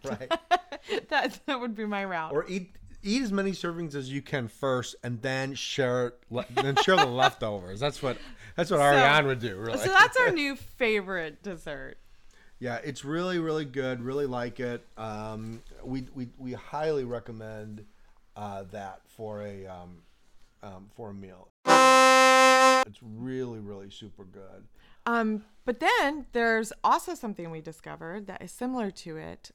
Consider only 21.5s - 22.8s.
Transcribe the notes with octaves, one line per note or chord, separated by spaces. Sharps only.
E3 G3 C4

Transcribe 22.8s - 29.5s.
It's really, really super good. Um, but then there's also something we discovered that is similar to it.